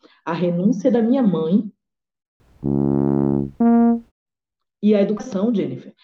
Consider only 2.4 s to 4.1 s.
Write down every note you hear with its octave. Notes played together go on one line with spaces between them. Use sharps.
C#2
A#3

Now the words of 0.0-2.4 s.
A renúncia da minha mãe